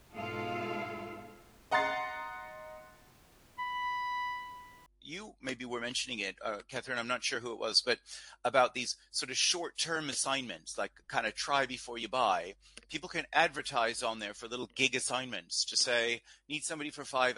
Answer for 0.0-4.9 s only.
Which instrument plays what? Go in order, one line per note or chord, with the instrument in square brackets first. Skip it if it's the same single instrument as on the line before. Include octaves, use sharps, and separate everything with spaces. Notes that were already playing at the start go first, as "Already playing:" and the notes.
[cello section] G#2 B2 G#3 F4 A4 F5
[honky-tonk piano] D#5 F#5 A#5 C6 A6 C7
[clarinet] B5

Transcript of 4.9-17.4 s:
you maybe were mentioning it, uh, Katherine. I'm not sure who it was, but about these sort of short-term assignments, like kind of try before you buy. People can advertise on there for little gig assignments to say, need somebody for five